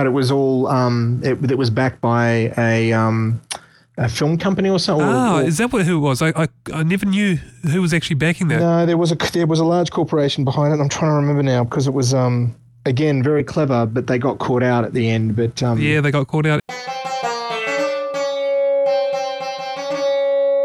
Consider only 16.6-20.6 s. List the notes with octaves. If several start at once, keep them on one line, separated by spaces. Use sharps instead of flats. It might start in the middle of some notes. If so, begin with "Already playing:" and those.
B3
C4
C4
A#3
A3
C#4
D4
C#4
C4
C4
C4
C4
C#4
D4
C#4